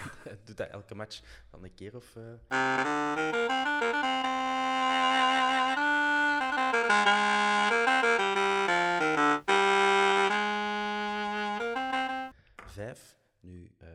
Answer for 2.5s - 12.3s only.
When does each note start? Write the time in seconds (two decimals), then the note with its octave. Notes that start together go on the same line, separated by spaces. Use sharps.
2.52 C3
2.77 C3
2.84 D3
3.16 D#3
3.32 A#3
3.49 C4
3.65 D4
3.81 A#3
3.93 D4
4.03 C4
4.24 C4
5.76 D4
6.41 C4
6.52 D4
6.57 C4
6.73 A#3
6.83 A#3
6.89 G#3
7.06 G#3
7.70 A#3
7.87 C4
8.03 A#3
8.19 G3
8.35 G3
8.68 F3
9.00 D#3
9.16 D3
9.48 G3
10.30 G#3
11.59 A#3
11.75 C4
11.92 C4
12.08 C4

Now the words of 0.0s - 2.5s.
Doet dat elke match van een keer of